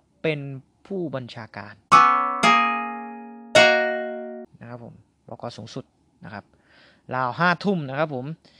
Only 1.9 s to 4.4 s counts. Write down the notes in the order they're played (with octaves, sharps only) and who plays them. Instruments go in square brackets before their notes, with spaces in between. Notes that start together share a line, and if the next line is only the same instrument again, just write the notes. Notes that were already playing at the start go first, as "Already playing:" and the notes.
[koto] B3 C#4 [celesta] C#6 D6 E6
[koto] A#3 G#4
[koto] A#3 F#4 A#5 [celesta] D#5